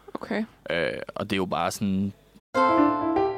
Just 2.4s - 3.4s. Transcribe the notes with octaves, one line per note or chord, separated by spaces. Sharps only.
C4 A4 C5 F5
E4
D4
E4
G4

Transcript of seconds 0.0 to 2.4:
Okay. Øh, og det er jo bare sådan...